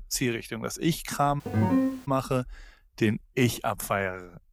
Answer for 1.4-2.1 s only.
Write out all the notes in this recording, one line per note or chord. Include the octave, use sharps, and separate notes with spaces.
B3
A2
F#3
C4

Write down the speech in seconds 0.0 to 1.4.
Zielrichtung, dass ich Kram